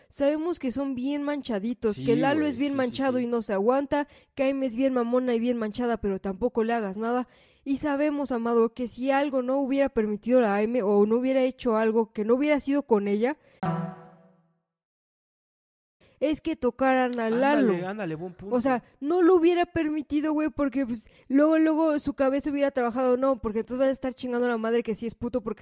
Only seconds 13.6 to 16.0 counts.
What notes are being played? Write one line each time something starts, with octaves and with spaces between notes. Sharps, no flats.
E3 F#3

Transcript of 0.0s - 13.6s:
Sabemos que son bien manchaditos, Sí, que Lalo es bien sí, manchado sí. y no se aguanta, que Aime es bien mamona y bien manchada, pero tampoco le hagas nada. Y sabemos, Amado, que si algo no hubiera permitido a Aime o no hubiera hecho algo que no hubiera sido con ella,